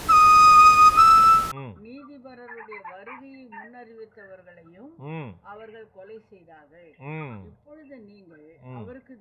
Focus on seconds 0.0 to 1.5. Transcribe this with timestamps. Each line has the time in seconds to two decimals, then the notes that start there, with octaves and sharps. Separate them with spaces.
0.09 E6
0.12 D#6
0.97 E6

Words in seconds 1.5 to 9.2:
நீதிபரருடைய வருகையை முன்னறிவித்தவர்களையும் அவர்கள் கொலை செய்தார்கள். இப்பொழுது நீங்கள். அவருக்கு